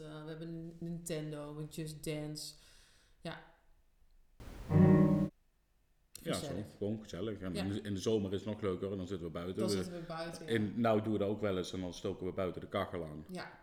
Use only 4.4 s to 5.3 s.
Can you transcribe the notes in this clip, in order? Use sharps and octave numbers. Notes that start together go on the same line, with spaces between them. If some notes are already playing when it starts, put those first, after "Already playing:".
G2 D#3 F#3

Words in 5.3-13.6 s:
Ja, zo, gewoon gezellig. En Ja. in de- zomer is het nog leuker en dan zitten we buiten. Dan zitten we buiten. Ja. in, nou doen we dat ook wel eens en dan stoken we buiten de kachel aan. ja.